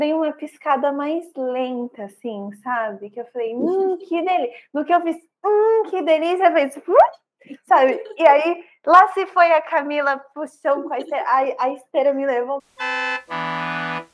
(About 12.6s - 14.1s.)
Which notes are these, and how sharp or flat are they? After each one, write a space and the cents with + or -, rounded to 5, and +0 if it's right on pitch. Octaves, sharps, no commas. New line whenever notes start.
C4 +0 B4 +30 A5 -15
E3 +0 B3 +0 D4 +0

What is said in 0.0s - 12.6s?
dei uma piscada mais lenta, assim, sabe? Que eu falei, hum, que delícia. No que eu fiz, hum, que delícia, fez, sabe? E aí, lá se foi a Camila puxou com a esteira, a, a esteira me levou